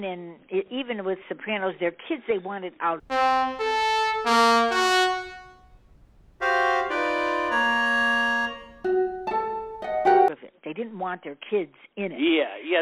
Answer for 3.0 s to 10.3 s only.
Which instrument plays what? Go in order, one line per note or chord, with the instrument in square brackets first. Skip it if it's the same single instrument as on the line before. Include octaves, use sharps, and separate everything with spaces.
[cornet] C4
A4
A#3
F#4
[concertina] F#4 G4 C5 F5
D#4 F4 B4 D5
A#3 C#5 A#5
[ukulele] F#4
A4 A5
D#5 F#5
F#4 G4 A#4 F#5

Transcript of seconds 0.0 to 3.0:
in even with Sopranos their kids they wanted out